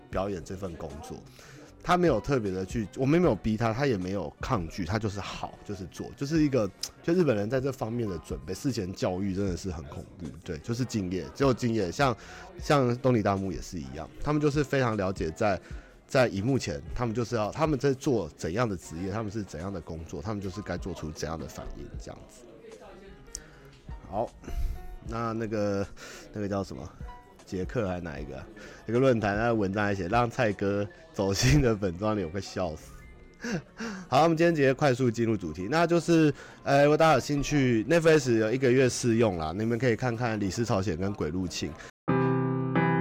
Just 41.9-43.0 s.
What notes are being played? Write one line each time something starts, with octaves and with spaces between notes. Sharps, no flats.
C3 E3
C3 E3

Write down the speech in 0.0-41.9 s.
表演这份工作，他没有特别的去，我们没有逼他，他也没有抗拒，他就是好，就是做，就是一个，就日本人在这方面的准备，事前教育真的是很恐怖，对，就是敬业，只有敬业，像像东尼大木也是一样，他们就是非常了解在在荧幕前，他们就是要他们在做怎样的职业，他们是怎样的工作，他们就是该做出怎样的反应，这样子。好，那那个那个叫什么？杰克还是哪一个、一个论坛，那文章还写让蔡哥走心的本庄里，我快笑死。好，我们今天直接快速进入主题，那就是，呃，如果大家有兴趣，Netflix 有一个月试用啦，你们可以看看《李氏朝鲜》跟《鬼入侵》，